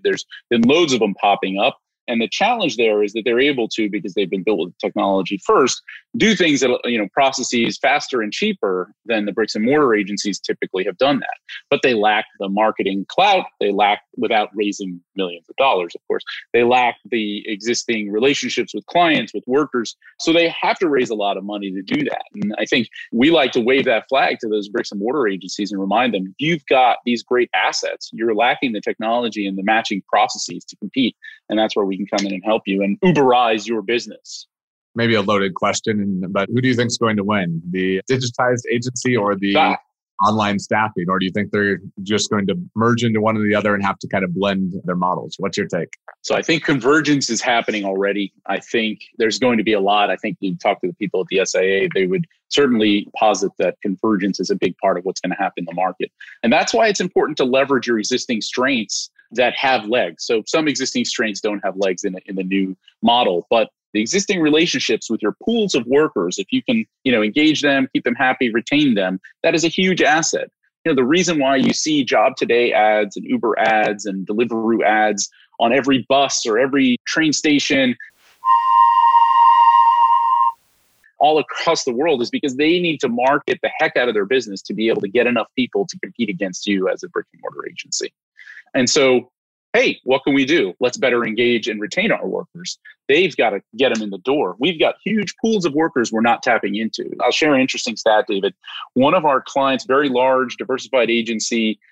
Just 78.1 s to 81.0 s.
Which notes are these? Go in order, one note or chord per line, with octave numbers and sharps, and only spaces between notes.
A#5 C6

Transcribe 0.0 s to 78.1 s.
There's been loads of them popping up. And the challenge there is that they're able to, because they've been built with technology first, do things that, you know, processes faster and cheaper than the bricks and mortar agencies typically have done that. But they lack the marketing clout. They lack, without raising millions of dollars, of course, they lack the existing relationships with clients, with workers. So they have to raise a lot of money to do that. And I think we like to wave that flag to those bricks and mortar agencies and remind them, you've got these great assets. You're lacking the technology and the matching processes to compete. And that's where we can come in and help you and Uberize your business. Maybe a loaded question, but who do you think is going to win? The digitized agency or the that, online staffing? Or do you think they're just going to merge into one or the other and have to kind of blend their models? What's your take? So I think convergence is happening already. I think there's going to be a lot. I think you talk to the people at the SIA, they would certainly posit that convergence is a big part of what's going to happen in the market. And that's why it's important to leverage your existing strengths that have legs. So some existing strengths don't have legs in, in the new model, but the existing relationships with your pools of workers, if you can, you know, engage them, keep them happy, retain them, that is a huge asset. You know, the reason why you see job today ads and Uber ads and Deliveroo ads on every bus or every train station